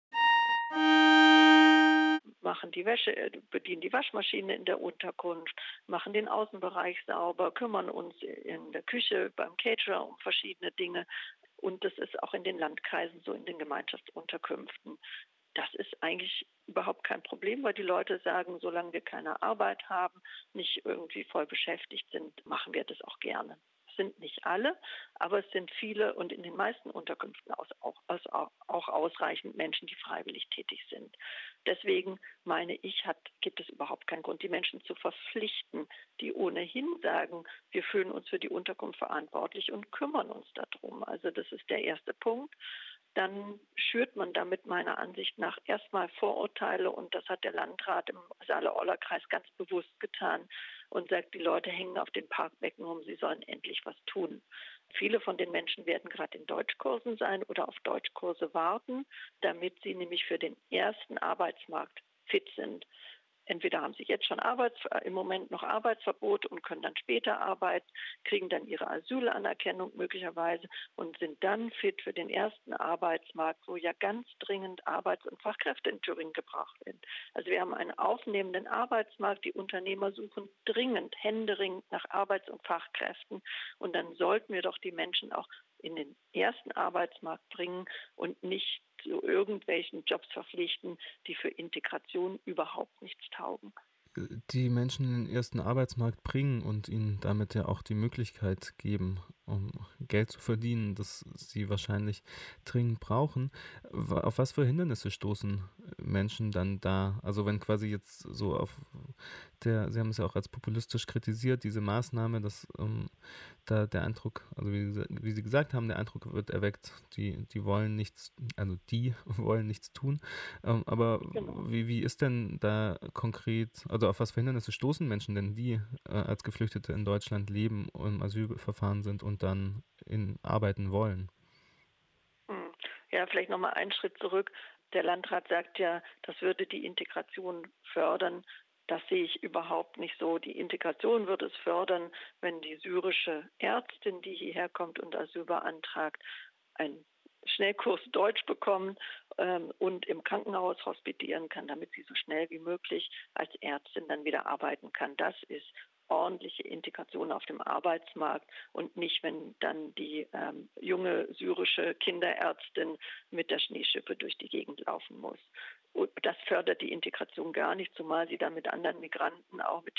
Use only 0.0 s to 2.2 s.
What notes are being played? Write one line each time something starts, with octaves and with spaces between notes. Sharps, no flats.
A#5
D#4 G5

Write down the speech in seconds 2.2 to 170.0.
machen die Wäsche, bedienen die Waschmaschine in der Unterkunft, machen den Außenbereich sauber, kümmern uns in der Küche beim Caterer um verschiedene Dinge. Und das ist auch in den Landkreisen so, in den Gemeinschaftsunterkünften das ist eigentlich überhaupt kein Problem, weil die Leute sagen, solange wir keine Arbeit haben, nicht irgendwie voll beschäftigt sind, machen wir das auch gerne. Das sind nicht alle, aber es sind viele und in den meisten Unterkünften auch, auch, auch ausreichend Menschen, die freiwillig tätig sind. Deswegen meine ich, hat, gibt es überhaupt keinen Grund, die Menschen zu verpflichten, die ohnehin sagen, wir fühlen uns für die Unterkunft verantwortlich und kümmern uns darum. Also das ist der erste Punkt dann schürt man damit meiner Ansicht nach erstmal Vorurteile und das hat der Landrat im Saale-Orla-Kreis ganz bewusst getan und sagt, die Leute hängen auf den Parkbecken rum, sie sollen endlich was tun. Viele von den Menschen werden gerade in Deutschkursen sein oder auf Deutschkurse warten, damit sie nämlich für den ersten Arbeitsmarkt fit sind. Entweder haben sie jetzt schon Arbeits äh, im Moment noch Arbeitsverbot und können dann später arbeiten, kriegen dann ihre Asylanerkennung möglicherweise und sind dann fit für den ersten Arbeitsmarkt, wo ja ganz dringend Arbeits- und Fachkräfte in Thüringen gebraucht werden. Also wir haben einen aufnehmenden Arbeitsmarkt, die Unternehmer suchen dringend, händeringend nach Arbeits- und Fachkräften und dann sollten wir doch die Menschen auch in den ersten Arbeitsmarkt bringen und nicht zu irgendwelchen Jobs verpflichten, die für Integration überhaupt nichts taugen die Menschen in den ersten Arbeitsmarkt bringen und ihnen damit ja auch die Möglichkeit geben, um Geld zu verdienen, das sie wahrscheinlich dringend brauchen. Auf was für Hindernisse stoßen Menschen dann da? Also wenn quasi jetzt so auf der, Sie haben es ja auch als populistisch kritisiert, diese Maßnahme, dass ähm, da der Eindruck, also wie, wie, Sie gesagt haben, der Eindruck wird erweckt, die, die wollen nichts, also die wollen nichts tun. Ähm, aber genau. wie, wie ist denn da konkret, also auf was für Hindernisse stoßen Menschen denn, die äh, als Geflüchtete in Deutschland leben im Asylverfahren sind und dann in arbeiten wollen? Hm. Ja, vielleicht nochmal einen Schritt zurück. Der Landrat sagt ja, das würde die Integration fördern. Das sehe ich überhaupt nicht so. Die Integration würde es fördern, wenn die syrische Ärztin, die hierher kommt und Asyl beantragt, einen Schnellkurs Deutsch bekommt ähm, und im Krankenhaus hospitieren kann, damit sie so schnell wie möglich als Ärztin dann wieder arbeiten kann. Das ist ordentliche Integration auf dem Arbeitsmarkt und nicht, wenn dann die ähm, junge syrische Kinderärztin mit der Schneeschippe durch die Gegend laufen muss. Und das fördert die Integration gar nicht, zumal sie dann mit anderen Migranten auch mit